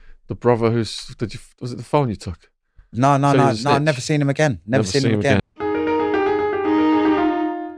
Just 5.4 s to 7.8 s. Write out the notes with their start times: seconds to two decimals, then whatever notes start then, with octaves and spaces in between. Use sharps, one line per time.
5.60 D#4 G#4
5.75 A#4
5.87 A#4
6.00 G#4
6.14 G4
6.26 G#4
6.39 G#4
6.53 G4
6.65 D#4 G#4
6.78 A#4
6.92 G#4
7.05 G4
7.17 F4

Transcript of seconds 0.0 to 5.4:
The brother who's, did you, was it the phone you took? No, no, So no, no. I've never seen him again. Never, Never seen, seen him again.